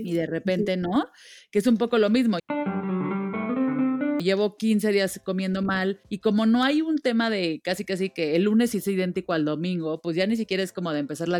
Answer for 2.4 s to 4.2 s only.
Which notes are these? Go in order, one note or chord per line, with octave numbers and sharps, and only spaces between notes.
D4
F#2 G3
G3
F#3
D3 F#3
G3
G2 A3
B3
C4
D3
C4
D4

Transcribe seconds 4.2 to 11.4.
Llevo 15 días comiendo mal y como no hay un tema de casi casi que el lunes es idéntico al domingo, pues ya ni siquiera es como de empezar la